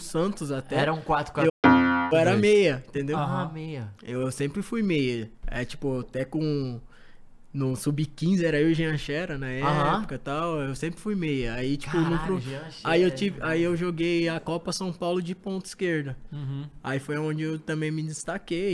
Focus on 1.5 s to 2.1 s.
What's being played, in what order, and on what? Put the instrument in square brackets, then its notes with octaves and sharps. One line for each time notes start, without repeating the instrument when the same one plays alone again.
[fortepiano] F2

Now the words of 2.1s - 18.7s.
eu era meia, entendeu? Ah, meia. Eu, eu sempre fui meia. É, tipo, até com... No Sub-15 era eu e o Jean Xera na Aham. época e tal, eu sempre fui meia. Aí, tipo, no Caralho, pro- Jean Xera, aí eu tive, aí eu joguei a Copa São Paulo de ponta esquerda. Uhum. Aí foi onde eu também me destaquei